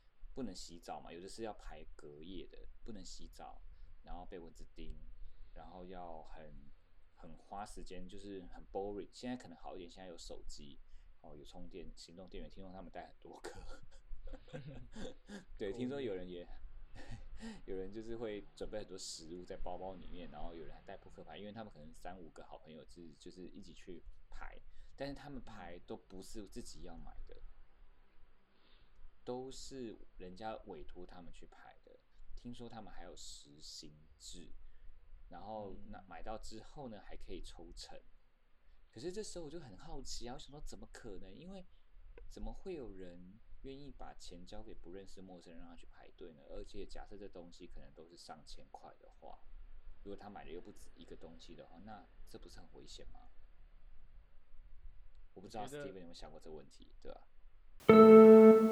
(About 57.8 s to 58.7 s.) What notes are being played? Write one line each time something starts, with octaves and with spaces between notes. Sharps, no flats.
A3 A4 E6